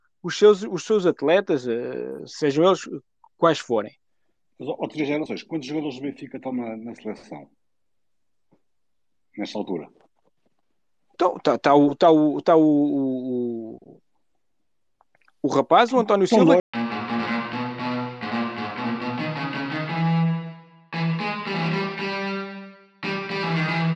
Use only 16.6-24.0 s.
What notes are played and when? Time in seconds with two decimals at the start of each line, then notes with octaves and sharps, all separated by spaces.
16.75 A#2
16.91 G#2
17.09 A#2
17.19 G#2
17.27 A#2
17.53 B2
17.79 B2
18.22 G#2
18.31 A#2
18.58 G#2
18.78 B2
18.84 A#2
19.01 B2
19.19 D#3
19.37 C#3
19.54 C#3
19.71 D#3
19.89 E3
20.94 E3
21.20 G#3
21.47 G3
21.54 E3
21.62 G3
21.73 G3
21.99 G3
23.04 G3
23.30 G3
23.43 E3
23.55 D#3
23.68 E3